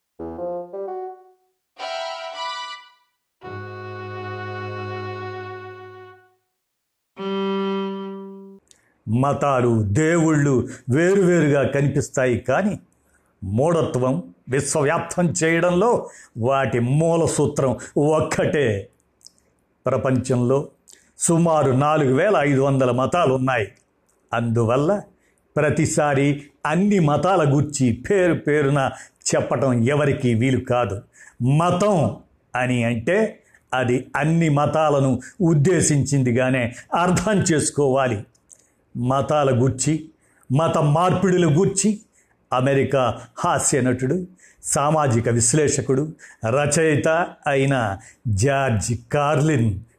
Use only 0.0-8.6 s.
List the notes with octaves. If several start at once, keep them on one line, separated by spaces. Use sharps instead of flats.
E2
F3
G3
F#4
E5 F#5 G5 A#5 B5 F6
B5 D6 F#6 B6
G#2 F#4
G3